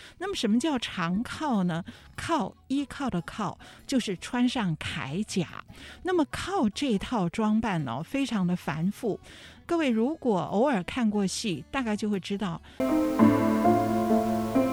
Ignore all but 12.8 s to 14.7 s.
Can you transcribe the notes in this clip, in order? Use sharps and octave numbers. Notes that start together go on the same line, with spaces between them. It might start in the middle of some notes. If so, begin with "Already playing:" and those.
Already playing: A3 C4
D#4
A2 D4
A2 F4
A3
C4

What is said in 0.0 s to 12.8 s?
那么什么叫长靠呢？靠依靠的靠就是穿上铠甲。那么靠这套装扮呢、哦，非常的繁复。各位如果偶尔看过戏，大概就会知道。